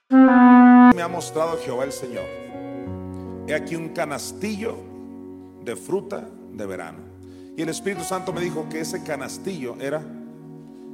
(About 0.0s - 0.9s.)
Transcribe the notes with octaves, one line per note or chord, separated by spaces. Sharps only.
C4
B3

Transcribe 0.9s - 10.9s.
me ha mostrado Jehová el Señor. He aquí un canastillo de fruta de verano. Y el Espíritu Santo me dijo que ese canastillo era